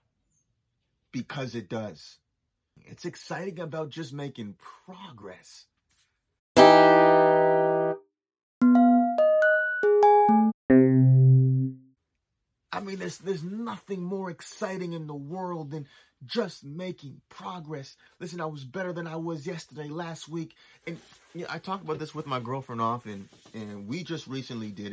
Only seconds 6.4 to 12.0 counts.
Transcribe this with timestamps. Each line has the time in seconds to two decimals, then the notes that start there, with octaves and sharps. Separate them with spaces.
6.57 E3 D#4 G4
8.62 B3
8.75 F5
9.18 D#5
9.42 F#6
9.83 G#4
10.03 G#5
10.29 A3
10.70 C3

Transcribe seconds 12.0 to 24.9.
I mean, there's, there's nothing more exciting in the world than just making progress. Listen, I was better than I was yesterday, last week. And you know, I talk about this with my girlfriend often, and we just recently did